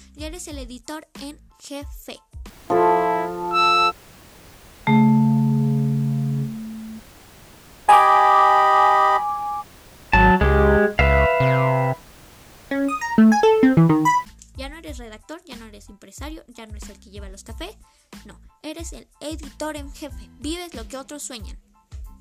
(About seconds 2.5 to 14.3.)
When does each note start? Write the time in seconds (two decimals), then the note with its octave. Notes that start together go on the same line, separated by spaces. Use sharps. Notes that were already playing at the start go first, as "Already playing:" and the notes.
2.70 F3 E4 A4
3.53 E6
4.87 C#3 A3
7.89 G4 D#5 G#5 B5 D6
10.13 G#1 F#3 A5
10.41 C#2 G#3 G4
10.99 C#2 B4 E5 F5
11.40 C3
12.71 C#4
12.88 D#6
13.01 A#5
13.18 A3
13.32 G#5
13.43 A4
13.63 C4
13.77 E3
13.89 D#3
14.05 B5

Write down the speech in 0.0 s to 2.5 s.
ya eres el editor en jefe.